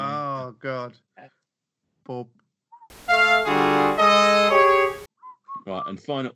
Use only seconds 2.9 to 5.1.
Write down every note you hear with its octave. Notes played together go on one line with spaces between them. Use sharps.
A3 F5
D3 G3 F4 F#4 G#4
G#3 G#4 A4 D#5
G4 G#4 C#5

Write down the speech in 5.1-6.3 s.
right, and final